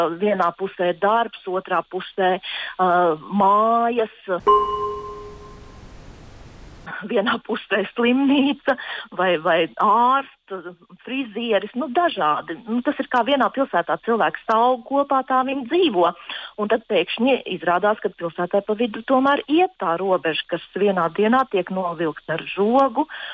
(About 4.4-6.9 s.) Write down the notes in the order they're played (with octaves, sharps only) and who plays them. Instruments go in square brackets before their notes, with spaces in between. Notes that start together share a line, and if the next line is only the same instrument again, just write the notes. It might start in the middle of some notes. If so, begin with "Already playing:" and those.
[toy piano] G#4 C6